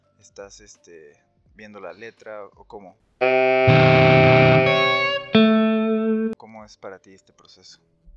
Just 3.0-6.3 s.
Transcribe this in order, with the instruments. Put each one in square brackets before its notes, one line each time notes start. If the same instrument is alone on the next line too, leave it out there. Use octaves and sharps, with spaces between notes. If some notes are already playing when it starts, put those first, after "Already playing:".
[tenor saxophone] C3
[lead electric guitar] B2 D#3
C#5
[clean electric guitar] A3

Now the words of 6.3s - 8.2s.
¿Cómo es para ti este proceso?